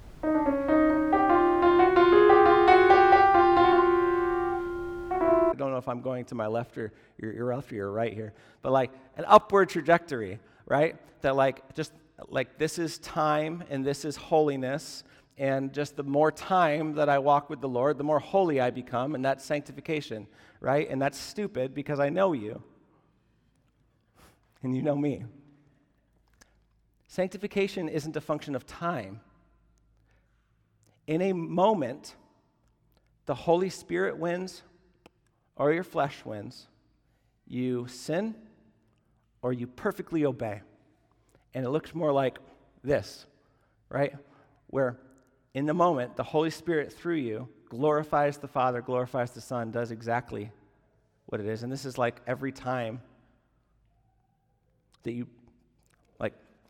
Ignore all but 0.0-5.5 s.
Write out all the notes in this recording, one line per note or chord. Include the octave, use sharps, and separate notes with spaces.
D#4
D4
C#4
D#4
D#4
G4
F4
F4
F#4
F4
G#4
G4
F4
F#4
G4
G4
F4
F4
F#4
F4
F#4
E4
F4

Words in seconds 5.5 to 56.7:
don't know if I'm going to my left or your, your left or your right here, but like an upward trajectory, right? That like just like this is time and this is holiness, and just the more time that I walk with the Lord, the more holy I become, and that's sanctification, right? And that's stupid because I know you and you know me. Sanctification isn't a function of time. In a moment, the Holy Spirit wins or your flesh wins. You sin or you perfectly obey. And it looks more like this, right? Where in the moment, the Holy Spirit through you glorifies the Father, glorifies the Son, does exactly what it is. And this is like every time that you, like,